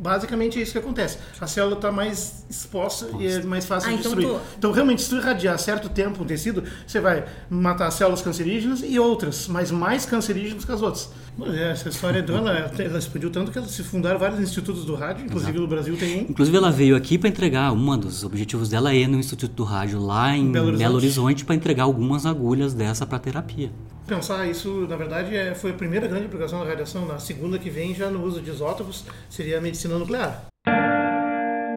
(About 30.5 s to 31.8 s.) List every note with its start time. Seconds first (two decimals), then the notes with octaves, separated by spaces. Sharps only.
30.67 A#3 D4